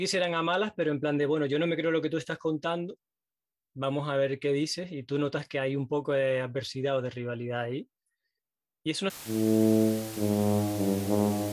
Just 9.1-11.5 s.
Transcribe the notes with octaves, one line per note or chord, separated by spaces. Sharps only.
A2
G#2
G2
G#2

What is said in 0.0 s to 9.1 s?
quisieran a malas, pero en plan de, bueno, yo no me creo lo que tú estás contando, vamos a ver qué dices, y tú notas que hay un poco de adversidad o de rivalidad ahí. Y eso no